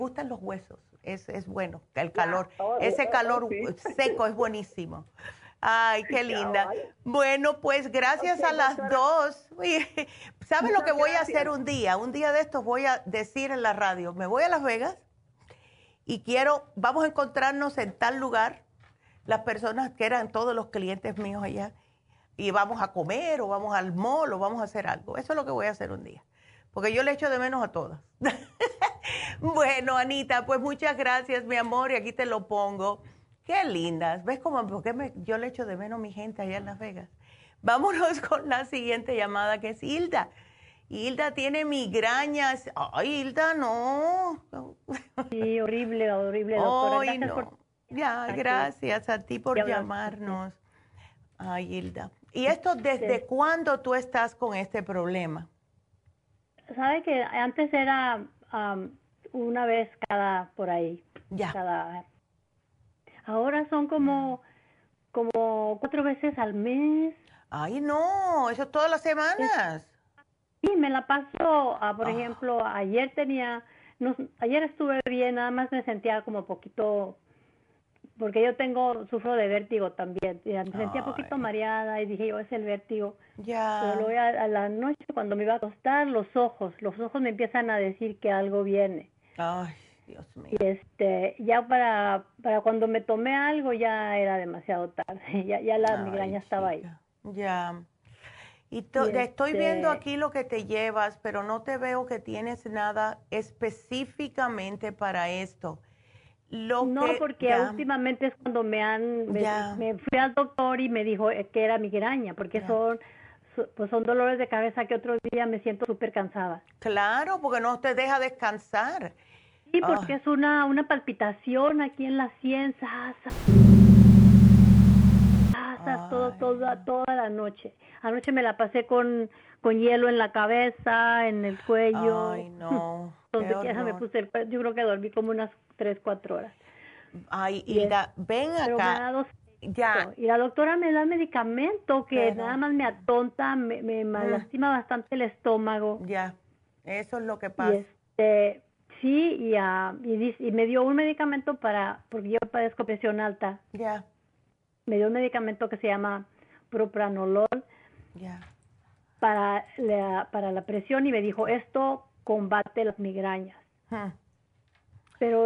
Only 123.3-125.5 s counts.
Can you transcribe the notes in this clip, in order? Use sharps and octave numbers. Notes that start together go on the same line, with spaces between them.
D2 A#2 F#3 G3